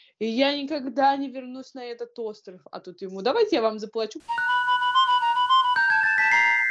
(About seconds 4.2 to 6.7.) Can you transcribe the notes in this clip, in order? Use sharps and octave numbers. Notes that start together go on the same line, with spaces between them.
A#5
F#6
B5
B5
B5
C6
B5
A#5
B5
C6
B5
A#5 G6
A5 G#6
A5 A6
A5 B6
A#5 C7